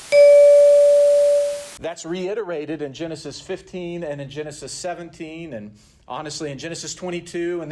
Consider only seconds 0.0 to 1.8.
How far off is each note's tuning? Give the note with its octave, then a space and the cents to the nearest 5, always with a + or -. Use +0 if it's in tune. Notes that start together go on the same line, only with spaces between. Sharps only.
D5 -30